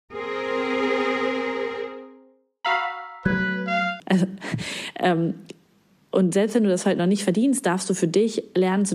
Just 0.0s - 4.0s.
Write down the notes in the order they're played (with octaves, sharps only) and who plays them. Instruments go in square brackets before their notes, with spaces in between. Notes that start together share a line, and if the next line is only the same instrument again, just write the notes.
[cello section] C4 G#4 A#4
[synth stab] F#4 F5 B5 [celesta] A#5 E6 B6
[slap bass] F#3 A3 B3 [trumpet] B4 [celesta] F#6 G#6
[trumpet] F5